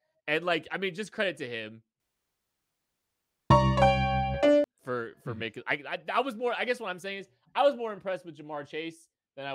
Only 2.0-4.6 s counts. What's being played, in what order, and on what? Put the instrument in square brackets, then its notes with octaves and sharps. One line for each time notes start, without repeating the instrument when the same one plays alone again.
[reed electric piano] C2 [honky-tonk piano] D5 A#5 C#6
[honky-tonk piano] C#5 G5
D4